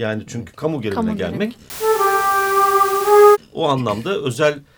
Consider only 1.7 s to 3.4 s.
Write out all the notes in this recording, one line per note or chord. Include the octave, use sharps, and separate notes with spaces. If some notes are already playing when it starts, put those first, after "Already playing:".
A4
G#4
G4
G#4